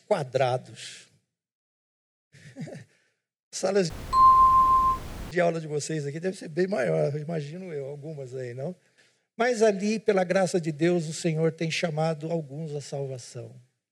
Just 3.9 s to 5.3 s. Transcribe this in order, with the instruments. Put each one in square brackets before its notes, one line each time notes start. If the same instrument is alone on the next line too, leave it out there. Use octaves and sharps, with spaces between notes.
[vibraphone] C6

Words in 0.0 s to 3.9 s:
quadrados. Salas